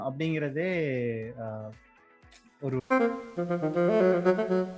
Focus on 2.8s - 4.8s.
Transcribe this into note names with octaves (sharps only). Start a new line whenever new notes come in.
C4
A#3
F3
F3
D#3
F3
A3
F#3
F3
F#3
A3
F#3